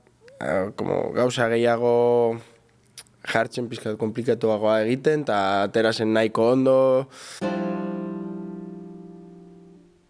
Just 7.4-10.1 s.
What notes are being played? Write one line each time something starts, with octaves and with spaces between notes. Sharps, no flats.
F3 G3 D4 E4 C5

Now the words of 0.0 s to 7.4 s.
eh, como gauza gehiago jartzen pizkat komplikatuagoa egiten, eta atera zen nahiko ondo,